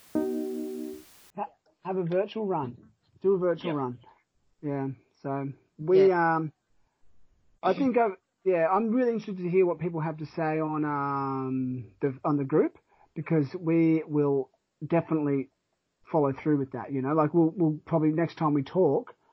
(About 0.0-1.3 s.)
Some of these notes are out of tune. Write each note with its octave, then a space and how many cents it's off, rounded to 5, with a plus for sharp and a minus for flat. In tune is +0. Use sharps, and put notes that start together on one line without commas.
B3 -30 D#4 -5 F#4 +45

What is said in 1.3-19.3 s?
Yeah. have a virtual run. Do a virtual Yeah. run. Yeah. So we um I think i yeah, I'm really interested to hear what people have to say on um the on the group because we will definitely follow through with that, you know. Like we'll we'll probably next time we talk,